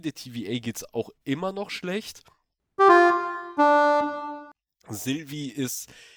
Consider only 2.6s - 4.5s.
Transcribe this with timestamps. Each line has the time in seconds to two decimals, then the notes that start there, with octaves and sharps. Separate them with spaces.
2.79 G4
2.89 F4
3.58 D4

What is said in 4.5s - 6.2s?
Sylvie ist